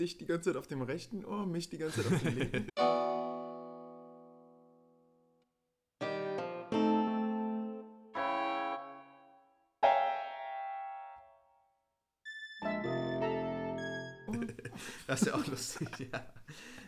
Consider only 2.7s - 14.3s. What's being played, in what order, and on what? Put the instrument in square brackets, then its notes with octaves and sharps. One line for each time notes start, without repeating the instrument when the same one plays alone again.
[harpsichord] E3 B3 F#4 D5
[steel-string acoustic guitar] D#3 G3 G4
F3
[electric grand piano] A3 D#4 [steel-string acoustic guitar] C4 A4
[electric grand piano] A3
[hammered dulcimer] C#3 E4 [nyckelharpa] C#5 G5
[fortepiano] C#5 E5 F5 G5 G#5 A#5
[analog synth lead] A6
[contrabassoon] A#1 [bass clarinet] G#3 [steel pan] E5 A5
[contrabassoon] F1 [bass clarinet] C3 [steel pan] F4 A#4 D#5 [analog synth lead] A6
[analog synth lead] A4 [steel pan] E5 A#5
[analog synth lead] G#6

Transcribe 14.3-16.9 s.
Ohr? Das ist ja auch lustig, ja.